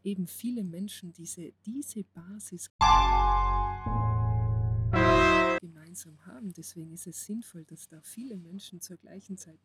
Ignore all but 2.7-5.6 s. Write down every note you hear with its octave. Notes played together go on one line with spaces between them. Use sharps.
F#1 F#2 F#5 G#5 A5 C6 D6
E1 A2
F#3 E4 C5 D#5 E5